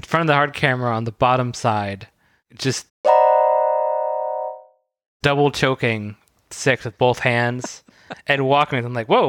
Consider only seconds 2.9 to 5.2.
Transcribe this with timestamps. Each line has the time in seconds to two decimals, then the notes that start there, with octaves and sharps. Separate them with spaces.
3.05 C5 D5 D#5 F#5 A#5 B5